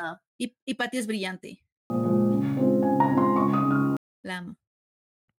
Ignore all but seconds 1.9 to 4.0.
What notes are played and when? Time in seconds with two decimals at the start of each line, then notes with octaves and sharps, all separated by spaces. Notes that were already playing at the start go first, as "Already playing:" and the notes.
Already playing: A#2 F3 G#3 D#6
2.03 F3 G#3
2.29 C#3
2.57 G#3 C4 F4
2.83 C#3 G#5
3.00 A#5
3.09 G#3 C4 F4
3.18 C6
3.36 C#2 C#6
3.53 D#6
3.62 C#3 G#3
3.71 F6